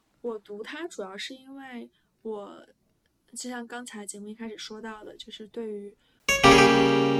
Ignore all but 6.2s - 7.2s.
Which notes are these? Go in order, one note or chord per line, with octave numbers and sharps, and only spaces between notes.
C#5
C#3 G3 A#3 G4
G#4
G4